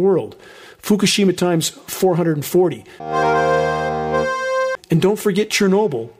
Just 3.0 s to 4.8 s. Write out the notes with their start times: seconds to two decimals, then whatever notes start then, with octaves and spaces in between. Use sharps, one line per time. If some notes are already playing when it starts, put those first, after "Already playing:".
Already playing: D#2 D#3 A#3
3.12 C5
3.22 A#4
3.33 C5
4.12 C5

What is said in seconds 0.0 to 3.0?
world. Fukushima times 440.